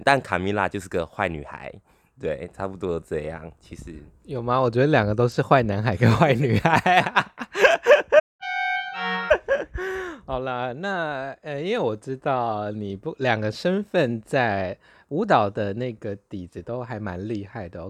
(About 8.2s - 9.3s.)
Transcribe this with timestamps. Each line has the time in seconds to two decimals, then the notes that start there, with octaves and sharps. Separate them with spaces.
8.41 F#5 G5
8.94 F#3 A#4 E6